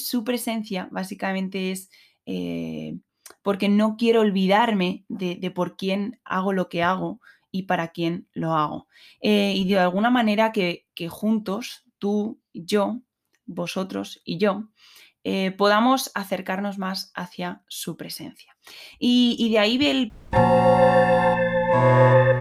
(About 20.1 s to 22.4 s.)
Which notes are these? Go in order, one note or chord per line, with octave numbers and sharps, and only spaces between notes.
A#2 F3 F#3 C#4 C5 A5 A#5
B2 E4 C#5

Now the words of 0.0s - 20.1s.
su presencia básicamente es eh, porque no quiero olvidarme de, por quién hago lo que hago y para quién lo hago. Eh, y de alguna manera que, juntos, tú, yo, vosotros y yo, eh, podamos acercarnos más hacia su presencia. Y, de ahí ve el